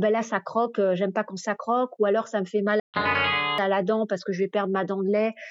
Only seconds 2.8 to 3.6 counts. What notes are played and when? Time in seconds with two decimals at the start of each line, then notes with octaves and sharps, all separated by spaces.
2.96 F#2 D3 G#3
3.05 B3
3.15 C#4
3.24 G#4
3.32 D3